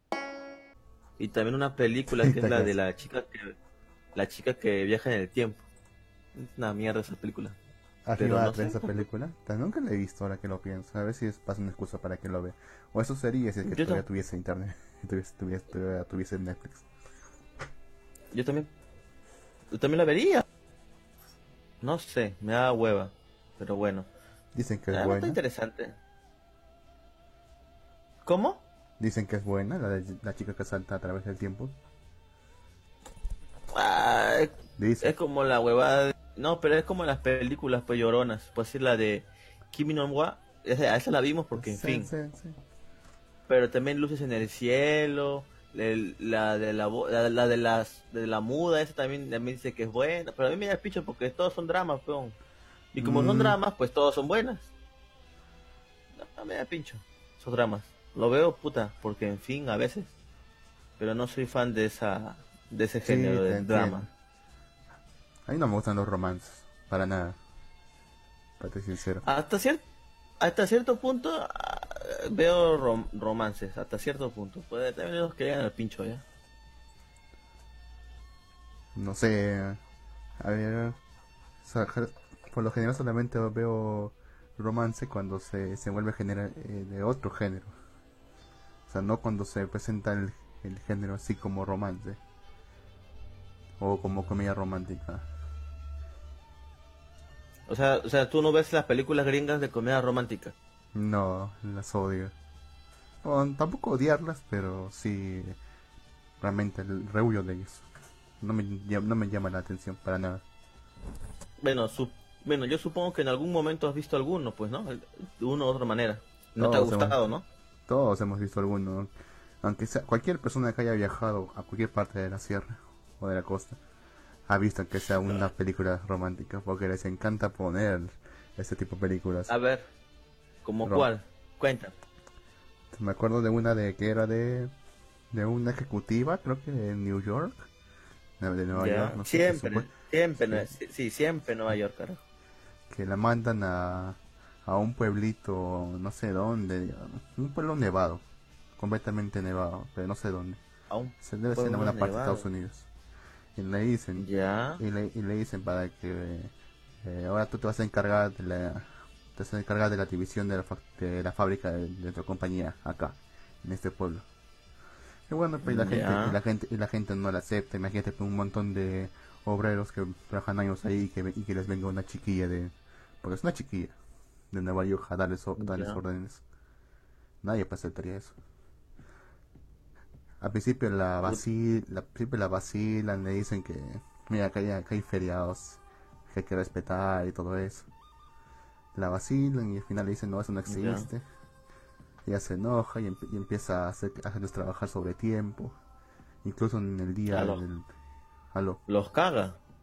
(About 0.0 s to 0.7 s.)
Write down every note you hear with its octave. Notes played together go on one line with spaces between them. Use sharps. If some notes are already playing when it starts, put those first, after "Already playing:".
C#4